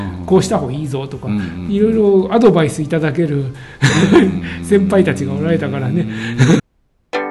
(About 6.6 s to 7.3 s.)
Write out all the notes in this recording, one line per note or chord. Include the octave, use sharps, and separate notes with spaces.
D3 G3 B3